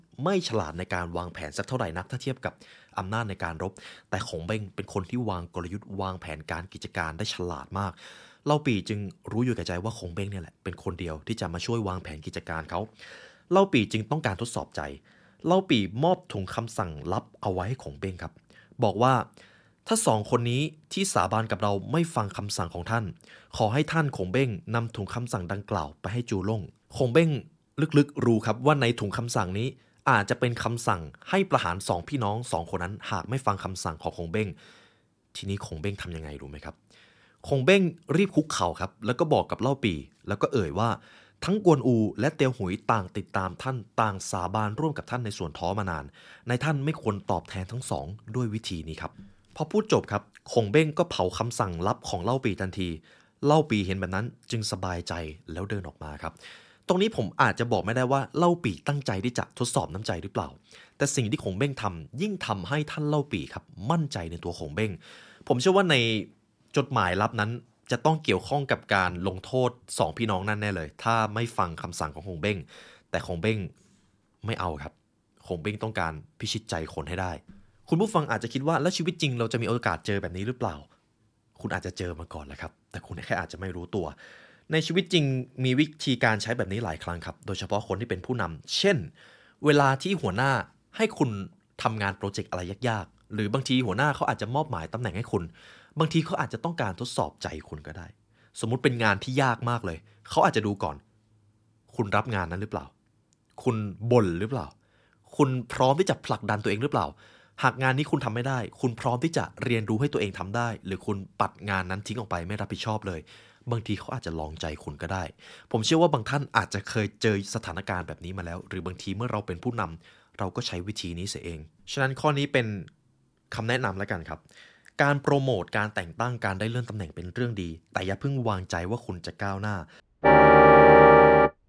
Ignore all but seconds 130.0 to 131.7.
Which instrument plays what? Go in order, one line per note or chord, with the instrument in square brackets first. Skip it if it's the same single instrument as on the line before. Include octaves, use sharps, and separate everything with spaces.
[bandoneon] D2 D#3 C#4 G4 A#4 D5